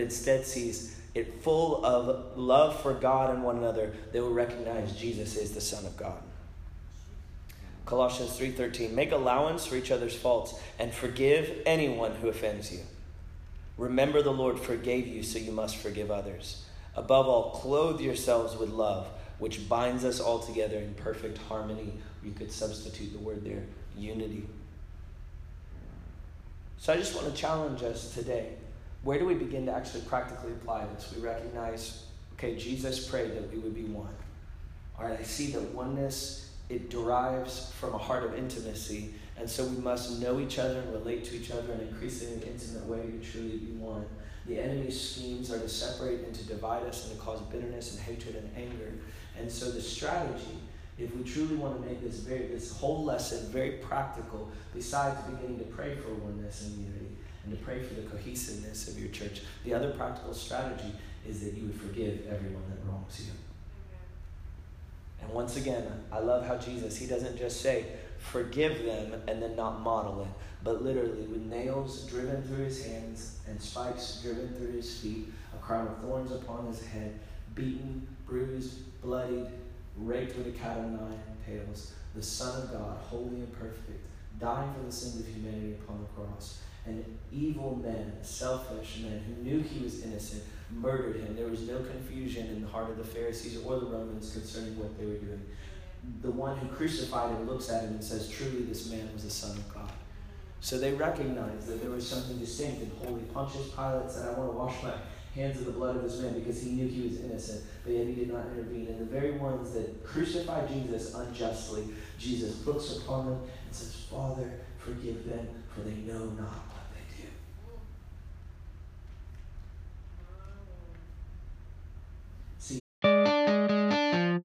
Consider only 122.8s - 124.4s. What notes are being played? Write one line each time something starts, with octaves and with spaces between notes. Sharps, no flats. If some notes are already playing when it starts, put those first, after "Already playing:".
G#3 D5
D4
G#3
G#3
D4
F3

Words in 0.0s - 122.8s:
instead sees it full of love for God and one another, they will recognize Jesus is the Son of God. Colossians 3:13 Make allowance for each other's faults and forgive anyone who offends you. Remember the Lord forgave you, so you must forgive others. Above all, clothe yourselves with love, which binds us all together in perfect harmony. You could substitute the word there unity. So I just want to challenge us today. Where do we begin to actually practically apply this? We recognize, okay, Jesus prayed that we would be one. All right, I see that oneness it derives from a heart of intimacy. And so we must know each other and relate to each other in an increasingly intimate way to truly be one. The enemy's schemes are to separate and to divide us and to cause bitterness and hatred and anger. And so the strategy, if we truly want to make this very this whole lesson very practical, besides beginning to pray for oneness and unity and to pray for the cohesiveness of your church, the other practical strategy is that you would forgive everyone that wrongs you. And once again, I love how Jesus, he doesn't just say, forgive them and then not model it, but literally with nails driven through his hands and spikes driven through his feet, a crown of thorns upon his head, beaten, bruised, bloodied, raped with a cat o' nine tails, the Son of God, holy and perfect, dying for the sins of humanity upon the cross and evil man, a selfish man who knew he was innocent, murdered him. There was no confusion in the heart of the Pharisees or the Romans concerning what they were doing. The one who crucified him looks at him and says, Truly, this man was the Son of God. So they recognized that there was something distinct and holy. Pontius Pilate said, I want to wash my hands of the blood of this man because he knew he was innocent, but yet he did not intervene. And the very ones that crucified Jesus unjustly, Jesus looks upon them and says, Father, forgive them, for they know not See,